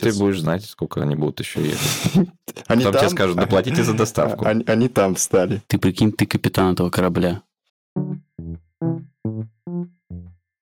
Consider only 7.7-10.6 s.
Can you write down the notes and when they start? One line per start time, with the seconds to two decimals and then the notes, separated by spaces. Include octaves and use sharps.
7.96 D3 F#3
8.39 E2
8.82 C3 E3
9.25 A2
9.67 F3
10.10 F2